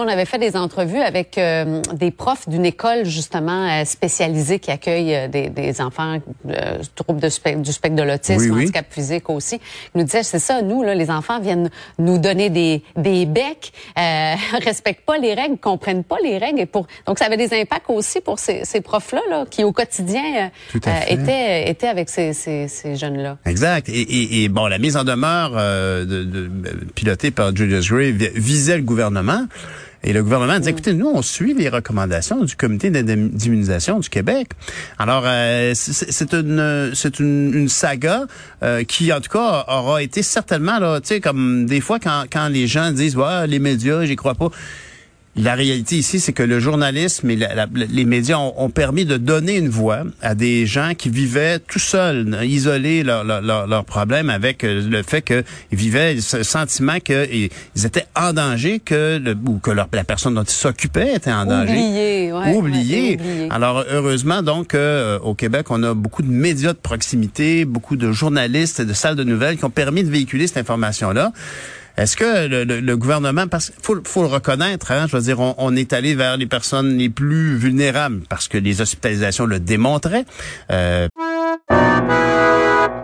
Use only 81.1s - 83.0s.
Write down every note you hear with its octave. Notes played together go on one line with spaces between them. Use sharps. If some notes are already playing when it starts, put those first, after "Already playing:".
E4
A#1 B2 D#4 D5
E4 G#4 B4